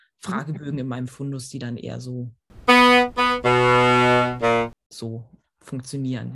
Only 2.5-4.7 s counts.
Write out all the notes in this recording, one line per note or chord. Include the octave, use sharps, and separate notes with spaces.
B3
B3
B2
A#2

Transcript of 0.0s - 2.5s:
Fragebögen in meinem Fundus, die dann eher so,